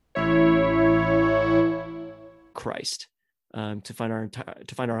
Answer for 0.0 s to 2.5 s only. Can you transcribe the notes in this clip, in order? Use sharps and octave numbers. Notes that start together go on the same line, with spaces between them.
A1 E4 C#5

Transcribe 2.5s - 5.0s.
christ um, to find our entire to find our